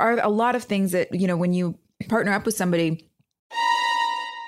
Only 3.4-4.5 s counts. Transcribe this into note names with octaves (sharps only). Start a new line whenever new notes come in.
A#5 B5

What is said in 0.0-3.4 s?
are a lot of things that, you know, when you partner up with somebody,